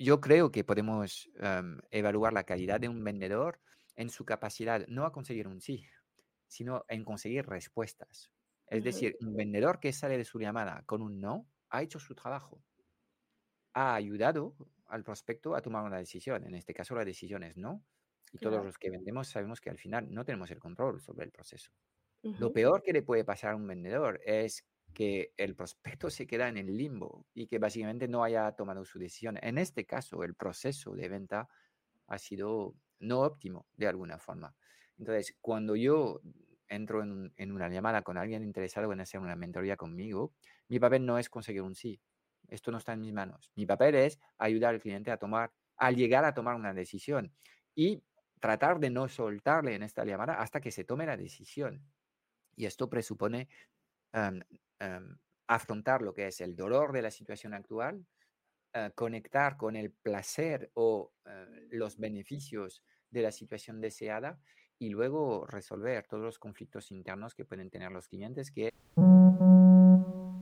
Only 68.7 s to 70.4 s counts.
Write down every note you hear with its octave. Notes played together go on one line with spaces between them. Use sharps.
E3
F#3
F#3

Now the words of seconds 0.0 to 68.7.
yo creo que podemos evaluar la calidad de un vendedor en su capacidad no a conseguir un sí, sino en conseguir respuestas. Es decir, un vendedor que sale de su llamada con un no ha hecho su trabajo. Ha ayudado al prospecto a tomar una decisión. En este caso, la decisión es no. Y todos los que vendemos sabemos que al final no tenemos el control sobre el proceso. Lo peor que le puede pasar a un vendedor es que el prospecto se queda en el limbo y que básicamente no haya tomado su decisión. En este caso, el proceso de venta ha sido no óptimo de alguna forma. Entonces, cuando yo entro en, una llamada con alguien interesado en hacer una mentoría conmigo, mi papel no es conseguir un sí. Esto no está en mis manos. Mi papel es ayudar al cliente a tomar, al llegar a tomar una decisión y tratar de no soltarle en esta llamada hasta que se tome la decisión. Y esto presupone em, em, afrontar lo que es el dolor de la situación actual, eh, conectar con el placer o eh, los beneficios de la situación deseada y luego resolver todos los conflictos internos que pueden tener los clientes, que